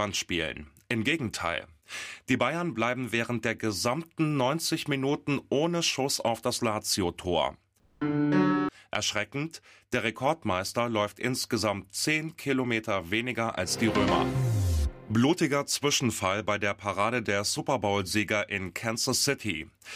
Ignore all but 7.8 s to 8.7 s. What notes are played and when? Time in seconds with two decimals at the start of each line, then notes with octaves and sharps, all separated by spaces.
8.01 D3 D4
8.17 D4
8.32 F#3 D4
8.47 G4